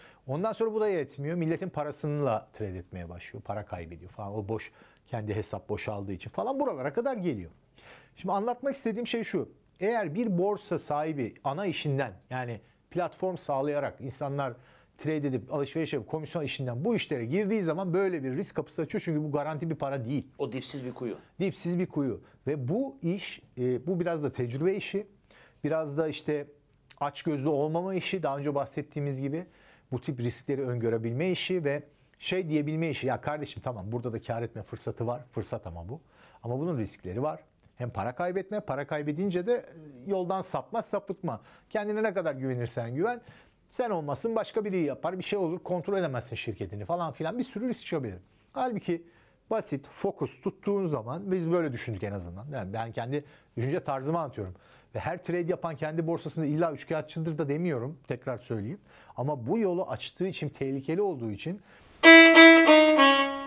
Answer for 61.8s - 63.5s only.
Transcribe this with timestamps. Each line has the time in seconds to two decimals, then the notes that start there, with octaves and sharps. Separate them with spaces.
62.03 E4
62.35 E4
62.66 D#4
62.97 C#4